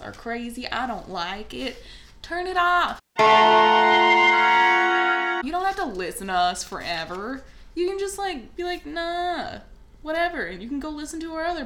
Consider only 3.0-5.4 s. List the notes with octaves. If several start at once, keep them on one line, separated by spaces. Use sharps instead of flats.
A3 F4 F#5 A#5 C6
C#4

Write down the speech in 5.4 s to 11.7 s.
You don't have to listen to us forever. You can just like be like, "Nah, whatever," and you can go listen to our other